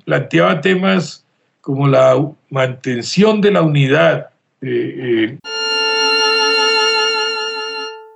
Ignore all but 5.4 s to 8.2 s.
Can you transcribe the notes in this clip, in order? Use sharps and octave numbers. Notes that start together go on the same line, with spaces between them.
A4 F6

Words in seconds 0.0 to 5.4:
planteaba temas como la mantención de la unidad eh, eh,